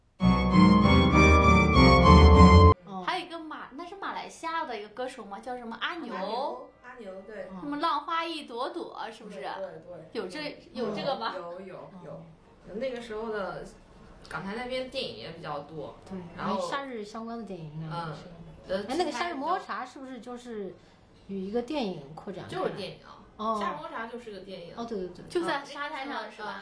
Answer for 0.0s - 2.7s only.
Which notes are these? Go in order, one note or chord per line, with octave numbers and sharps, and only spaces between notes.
C2 B2 F#3 C#6
G#2 D#3 F#3 C6
E2 C3 E3 G3 C#6
D#2 D#3 G3 D6
A2 F#3 D6
C2 C3 F3 C#6
D#2 D3 F#3 C6
F2 D3 F#3 C6